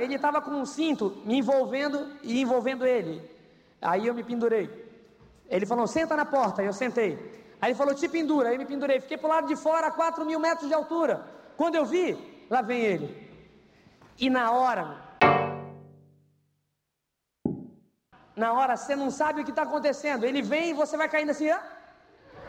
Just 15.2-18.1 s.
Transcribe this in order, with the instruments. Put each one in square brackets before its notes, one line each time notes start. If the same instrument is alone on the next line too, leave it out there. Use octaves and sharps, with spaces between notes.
[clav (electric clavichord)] G2 D3 F#3 A#3 F#4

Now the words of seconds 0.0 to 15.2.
Ele estava com um cinto me envolvendo e envolvendo ele. Aí eu me pendurei. Ele falou, senta na porta. Eu sentei. Aí ele falou, te pendura. Eu me pendurei. Fiquei pro lado de fora, a 4 mil metros de altura. Quando eu vi, lá vem ele. E na hora,